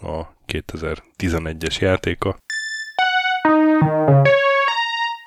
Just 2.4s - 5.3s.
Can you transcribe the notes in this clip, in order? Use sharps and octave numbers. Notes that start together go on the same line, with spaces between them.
A6
F#5
D#4
D#3
C#3
C#5
A#5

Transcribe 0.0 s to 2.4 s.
a 2011-es játéka.